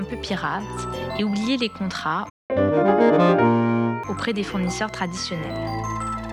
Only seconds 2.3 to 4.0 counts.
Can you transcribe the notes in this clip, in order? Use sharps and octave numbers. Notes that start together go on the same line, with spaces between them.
C4
G2 D4
D4
D#3
F4
G3
G#4
A#3 D#4
D4
D#3
F3 F4
G4
A#2 A#4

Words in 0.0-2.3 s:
un peu pirate et oublier les contrats